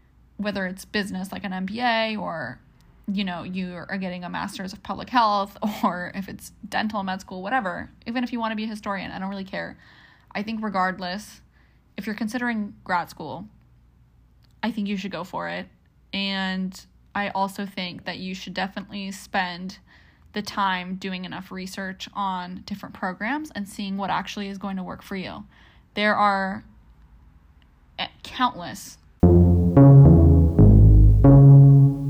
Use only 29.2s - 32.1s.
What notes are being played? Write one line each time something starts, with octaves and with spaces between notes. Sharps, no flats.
F2
C#3
E2
G#1
C#3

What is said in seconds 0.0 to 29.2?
whether it's business like an MBA or you know, you are getting a master's of public health or if it's dental med school, whatever, even if you want to be a historian, I don't really care. I think, regardless, if you're considering grad school, I think you should go for it. And I also think that you should definitely spend the time doing enough research on different programs and seeing what actually is going to work for you. There are eh, countless